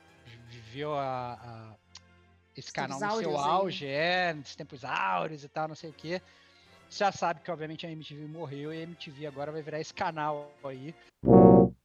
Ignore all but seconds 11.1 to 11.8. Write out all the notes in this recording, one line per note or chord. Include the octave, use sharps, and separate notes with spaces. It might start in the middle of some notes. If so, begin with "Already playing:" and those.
C2 A#2 F#3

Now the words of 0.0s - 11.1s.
viveu a, a- esse canal no seu áureos aí. auge, é, nos tempos áureos e tal, não sei o quê. Já sabe que, obviamente, a MTV morreu e a MTV agora vai virar esse canal aí,